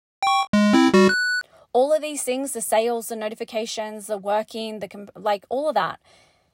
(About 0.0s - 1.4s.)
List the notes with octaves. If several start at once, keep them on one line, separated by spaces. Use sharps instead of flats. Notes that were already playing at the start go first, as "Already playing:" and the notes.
G5 C#6
G#3
C4 E4
G3 F#4
F#6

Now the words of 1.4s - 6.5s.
All of these things, the sales, the notifications, the working, the, like all of that,